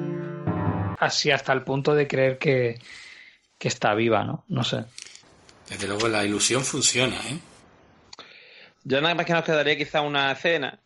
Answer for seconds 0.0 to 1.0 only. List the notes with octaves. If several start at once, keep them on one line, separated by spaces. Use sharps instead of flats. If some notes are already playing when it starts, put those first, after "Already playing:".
Already playing: D3 F3
F2 G#2
G2
F2 G#2